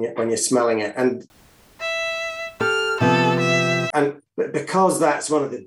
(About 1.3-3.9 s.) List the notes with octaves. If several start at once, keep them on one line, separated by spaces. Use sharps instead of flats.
E5
G4 A4 F6
C3 F3 B3 A4
E5